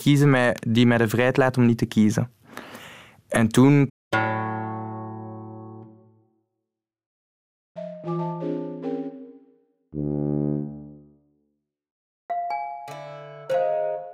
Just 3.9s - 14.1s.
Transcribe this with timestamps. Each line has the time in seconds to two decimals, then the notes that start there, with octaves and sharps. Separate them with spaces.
4.13 A2 F#3
7.76 F3 D#5 E5
8.04 E3 F3 F4 C5 G#5 D6
8.19 C5 D#5 E5 A5
8.40 C4 D4 F4 G#4 C5 C#5
8.82 C4 C#4 G#4 A#4 C#5 G5
9.95 D2
12.30 F5
12.50 G#5
12.88 D3 E4
13.50 D#3 G#3 C5 F5